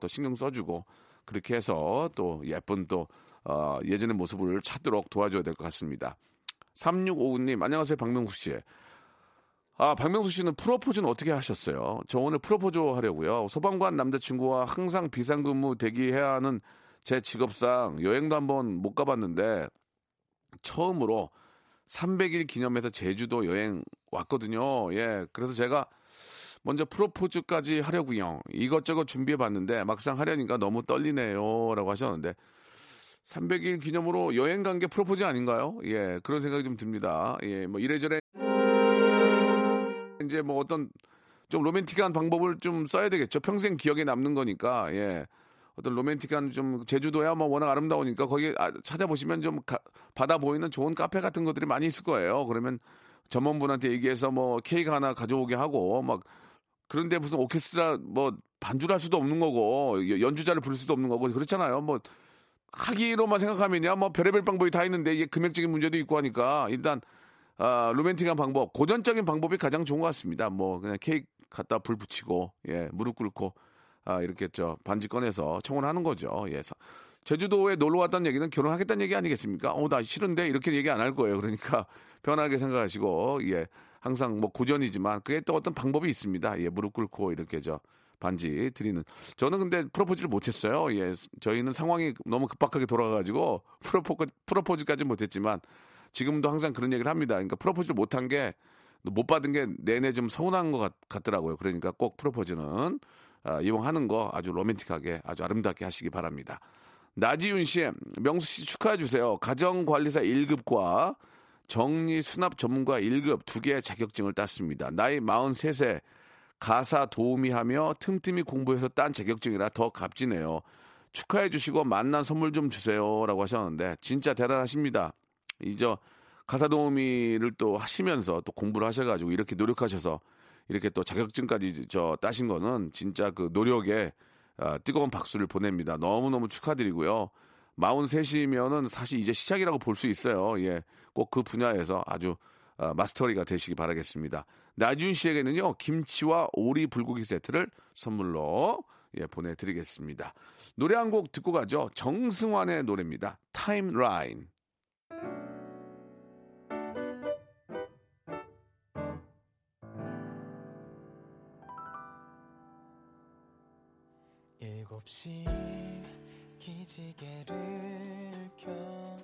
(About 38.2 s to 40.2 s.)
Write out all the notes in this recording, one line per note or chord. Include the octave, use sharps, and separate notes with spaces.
G3 G#3 C4 A#4